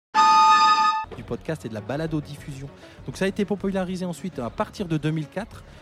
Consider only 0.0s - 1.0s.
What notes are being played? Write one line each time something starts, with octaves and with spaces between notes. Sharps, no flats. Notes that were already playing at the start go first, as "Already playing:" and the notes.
A5 D#6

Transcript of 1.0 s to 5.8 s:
podcast et de la balado-diffusion. Donc ça a été popularisé ensuite à partir de 2004.